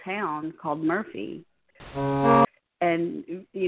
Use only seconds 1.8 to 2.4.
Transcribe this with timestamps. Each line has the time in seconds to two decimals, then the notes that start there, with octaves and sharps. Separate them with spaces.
1.95 C#3
2.24 A#3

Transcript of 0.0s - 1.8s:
town called murphy.